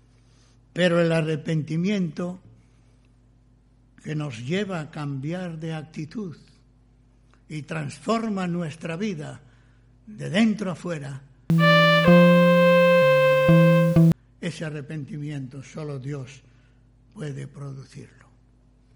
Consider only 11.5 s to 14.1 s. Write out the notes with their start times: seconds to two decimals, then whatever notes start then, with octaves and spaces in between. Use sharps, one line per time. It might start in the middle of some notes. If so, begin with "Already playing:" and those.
Already playing: E3
11.60 D5
12.08 F3 C5
13.02 D3
13.49 E3
13.96 E3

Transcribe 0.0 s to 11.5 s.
pero el arrepentimiento que nos lleva a cambiar de actitud y transforma nuestra vida de dentro a fuera,